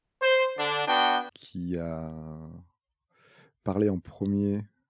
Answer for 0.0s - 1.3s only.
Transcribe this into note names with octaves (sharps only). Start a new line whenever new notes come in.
C5
D3 D4
B3 D4 F#4 G5